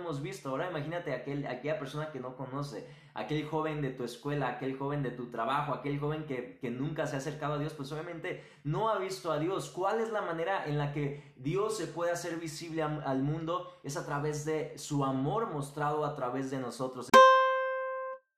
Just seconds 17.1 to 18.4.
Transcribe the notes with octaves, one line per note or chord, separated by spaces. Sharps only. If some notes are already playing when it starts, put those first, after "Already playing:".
C5